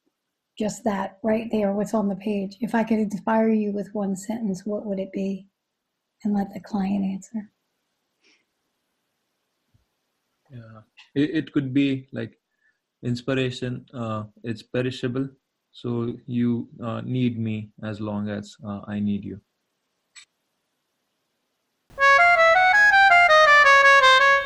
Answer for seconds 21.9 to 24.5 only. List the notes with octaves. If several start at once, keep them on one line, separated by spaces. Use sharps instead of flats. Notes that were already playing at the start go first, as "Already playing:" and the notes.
C#5
F5
E5
F#5
G#5
G5
F5
D#5
D5
C#5
C#5
C5
C#5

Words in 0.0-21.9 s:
just that right there, what's on the page. If I could inspire you with one sentence, what would it be? And let the client answer. Yeah, it, it could be like inspiration. Uh, it's perishable, so you uh, need me as long as uh, I need you.